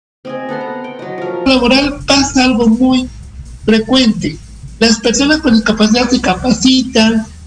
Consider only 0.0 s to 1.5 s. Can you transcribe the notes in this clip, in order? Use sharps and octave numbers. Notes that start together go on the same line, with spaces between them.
C4 D#5 G#5
B3 A4 F#5 C6
A#5
G5
F#3 D#5
F3 A#4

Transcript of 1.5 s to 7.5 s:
laboral pasa algo muy frecuente. Las personas con discapacidad se capacitan,